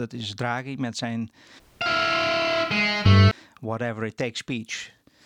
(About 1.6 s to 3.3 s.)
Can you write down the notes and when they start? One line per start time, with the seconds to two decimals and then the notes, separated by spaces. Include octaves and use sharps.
1.82 E4 F5
2.71 G#3
3.06 G2 A3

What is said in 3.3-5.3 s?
whatever it takes speech.